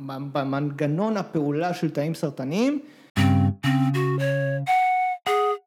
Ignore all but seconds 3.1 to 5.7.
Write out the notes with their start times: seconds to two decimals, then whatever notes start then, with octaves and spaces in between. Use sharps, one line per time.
3.17 G2 C#3 C4
3.64 C#3 C4
3.94 F#4
4.19 C#5
4.67 F#5
5.27 G#4 F#5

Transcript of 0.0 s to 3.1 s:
במנגנון הפעולה של תאים סרטניים